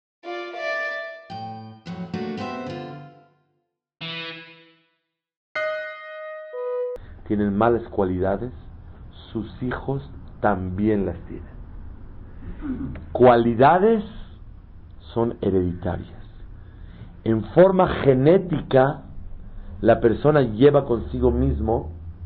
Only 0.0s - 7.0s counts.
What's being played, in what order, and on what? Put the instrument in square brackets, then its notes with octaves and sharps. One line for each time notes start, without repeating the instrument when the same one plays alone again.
[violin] F4 D5
D5 E5
[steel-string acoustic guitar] A2 G5
F2 A2 F#3
A3 A#3 D4 D#4 F4 F#4
B3 C4 G4 C5 E5
D3 F4
[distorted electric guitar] E3
[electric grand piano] D#5 F#6 C7
[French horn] B4